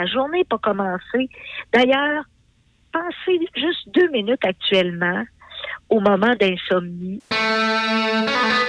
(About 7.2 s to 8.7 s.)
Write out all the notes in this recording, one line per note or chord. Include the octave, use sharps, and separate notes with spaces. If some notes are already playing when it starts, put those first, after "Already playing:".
A3
C#4
B3
A3
B3